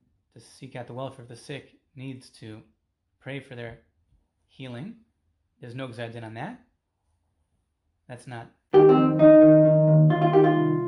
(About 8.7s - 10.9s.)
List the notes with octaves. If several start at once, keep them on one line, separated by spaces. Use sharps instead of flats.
D#3 G4
C4
F2
F2 D#4
D#3
D#3
D#2
D#2 F4
F4
D#3 G4
F4
C2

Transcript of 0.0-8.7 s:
to seek out the welfare of the sick needs to pray for their healing. There's no gzar on that. That's not